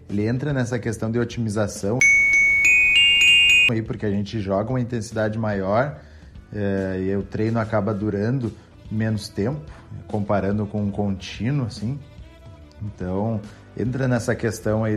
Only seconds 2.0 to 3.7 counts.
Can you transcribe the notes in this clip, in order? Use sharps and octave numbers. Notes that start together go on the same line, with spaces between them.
C#7
C#7
D#7
F7
D#7
F7
D#7